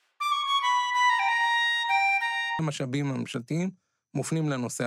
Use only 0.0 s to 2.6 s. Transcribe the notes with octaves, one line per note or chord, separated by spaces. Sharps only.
D6
C#6
C#6
B5
B5
A#5
G5
A#5
G5
A#5